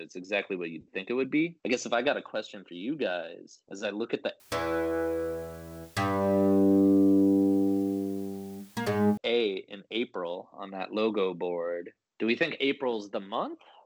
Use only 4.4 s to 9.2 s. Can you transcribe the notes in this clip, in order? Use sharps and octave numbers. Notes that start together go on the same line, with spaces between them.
E2 E3
G2 G3
A#3
G#2 G#3